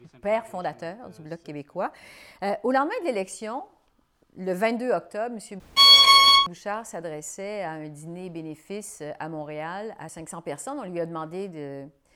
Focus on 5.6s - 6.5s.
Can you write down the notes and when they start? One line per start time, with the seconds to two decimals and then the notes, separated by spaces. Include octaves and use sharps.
5.77 C#6
6.06 C#6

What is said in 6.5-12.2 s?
Bouchard s'adressait à un dîner bénéfice à Montréal à 500 personnes. On lui a demandé de